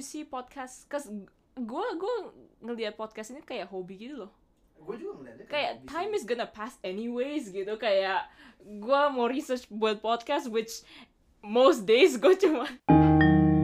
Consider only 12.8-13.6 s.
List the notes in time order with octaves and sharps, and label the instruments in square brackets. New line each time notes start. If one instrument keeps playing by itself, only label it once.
[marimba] E2 [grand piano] D#3
[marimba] F#3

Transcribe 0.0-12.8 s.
see podcast cause gue gue ngelihat podcast ini kayak hobi gitu loh. Gue juga ngeliatnya kayak hobi time is gonna pass anyways gitu. Kayak gue mau research buat podcast which most days gue cuma